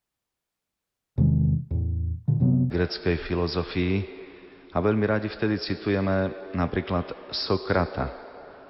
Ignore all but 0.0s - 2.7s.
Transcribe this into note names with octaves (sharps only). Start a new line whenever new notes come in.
E2 C3 D#3 G#3
E2 A2
A#2 D3
F#2 C3 F#3 B3